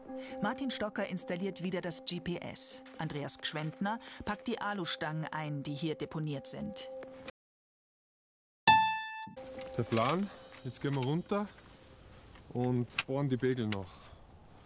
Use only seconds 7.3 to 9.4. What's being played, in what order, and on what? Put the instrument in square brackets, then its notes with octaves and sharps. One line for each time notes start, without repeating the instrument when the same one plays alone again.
[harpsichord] A5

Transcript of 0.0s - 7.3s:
Martin Stocker installiert wieder das GPS. Andreas Gschwendner packt die Alustangen ein, die hier deponiert sind.